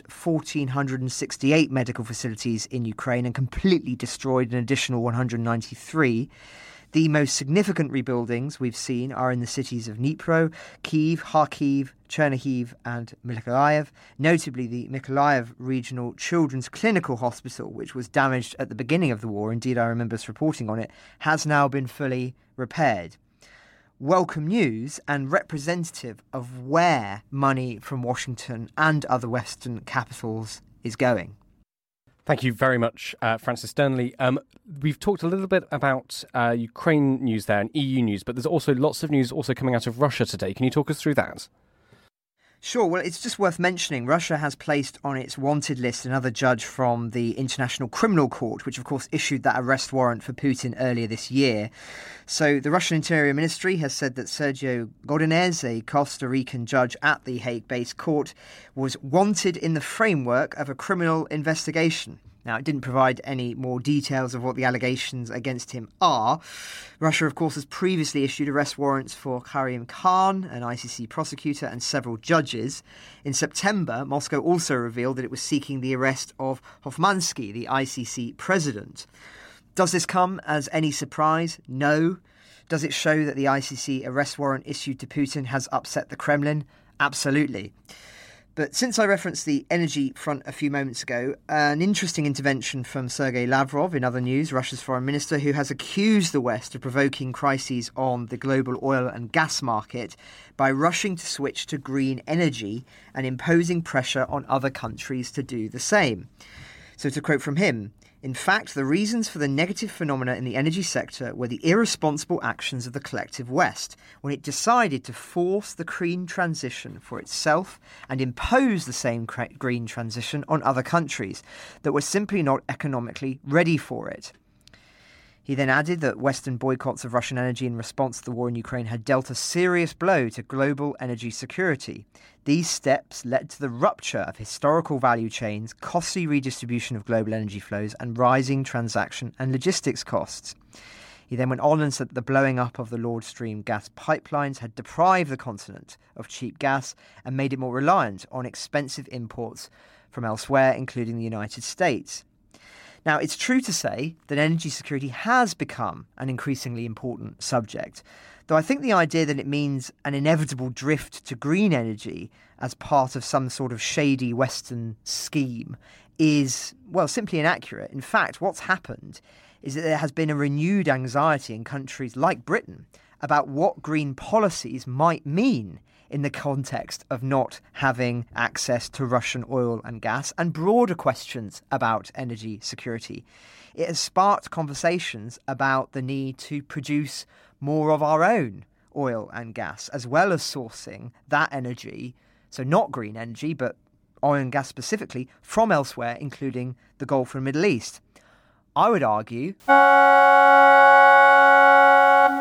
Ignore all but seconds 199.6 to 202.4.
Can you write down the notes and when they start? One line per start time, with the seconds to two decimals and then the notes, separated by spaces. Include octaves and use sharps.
199.69 C#4 F#5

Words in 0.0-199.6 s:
1,468 medical facilities in Ukraine and completely destroyed an additional 193. The most significant rebuildings we've seen are in the cities of Dnipro, Kiev, Kharkiv, Chernihiv, and Mykolaiv. Notably, the Mykolaiv Regional Children's Clinical Hospital, which was damaged at the beginning of the war, indeed, I remember us reporting on it, has now been fully repaired. Welcome news and representative of where money from Washington and other Western capitals is going. Thank you very much, uh, Francis Dearnley. Um, we've talked a little bit about uh, Ukraine news there and EU news, but there's also lots of news also coming out of Russia today. Can you talk us through that? Sure. Well, it's just worth mentioning Russia has placed on its wanted list another judge from the International Criminal Court, which of course issued that arrest warrant for Putin earlier this year. So the Russian Interior Ministry has said that Sergio Godinez, a Costa Rican judge at the Hague based court, was wanted in the framework of a criminal investigation. Now, it didn't provide any more details of what the allegations against him are. Russia, of course, has previously issued arrest warrants for Karim Khan, an ICC prosecutor, and several judges. In September, Moscow also revealed that it was seeking the arrest of Hofmansky, the ICC president. Does this come as any surprise? No. Does it show that the ICC arrest warrant issued to Putin has upset the Kremlin? Absolutely. But since I referenced the energy front a few moments ago, an interesting intervention from Sergei Lavrov in other news, Russia's foreign minister, who has accused the West of provoking crises on the global oil and gas market by rushing to switch to green energy and imposing pressure on other countries to do the same. So, to quote from him, in fact, the reasons for the negative phenomena in the energy sector were the irresponsible actions of the collective West when it decided to force the green transition for itself and impose the same green transition on other countries that were simply not economically ready for it. He then added that Western boycotts of Russian energy in response to the war in Ukraine had dealt a serious blow to global energy security. These steps led to the rupture of historical value chains, costly redistribution of global energy flows, and rising transaction and logistics costs. He then went on and said that the blowing up of the Nord Stream gas pipelines had deprived the continent of cheap gas and made it more reliant on expensive imports from elsewhere, including the United States. Now, it's true to say that energy security has become an increasingly important subject, though I think the idea that it means an inevitable drift to green energy as part of some sort of shady Western scheme is, well, simply inaccurate. In fact, what's happened is that there has been a renewed anxiety in countries like Britain about what green policies might mean in the context of not having access to Russian oil and gas and broader questions about energy security. It has sparked conversations about the need to produce more of our own oil and gas, as well as sourcing that energy, so not green energy, but oil and gas specifically, from elsewhere, including the Gulf and Middle East. I would argue,